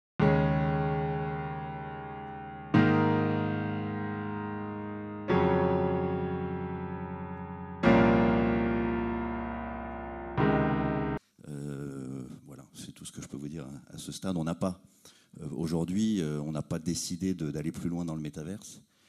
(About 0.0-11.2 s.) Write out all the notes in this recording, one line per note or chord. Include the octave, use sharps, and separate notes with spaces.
D#2 C#3 G#3 C#4
G#2 D#3 A#3 D#4
F2 C#3 F#3 C#4
C2 A#2 F3 A#3 C#4
C#2 C3 D#3 G#3